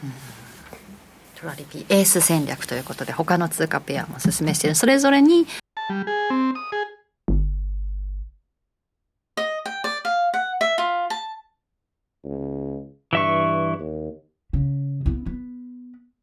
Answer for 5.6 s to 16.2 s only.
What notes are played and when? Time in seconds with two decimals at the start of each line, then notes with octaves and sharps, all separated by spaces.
5.77 A5
5.90 G3
6.07 G#4
6.30 C4
6.55 D#6
6.72 G#4
7.28 G1
9.37 D#5
9.66 G5
9.84 D5
10.05 F5
10.34 F#5
10.61 E5
10.78 F4
11.10 A5
12.25 C#2
13.13 G2 E3 E5 C#6
13.79 D#2
14.53 C#3
15.06 B3 E4
15.26 B3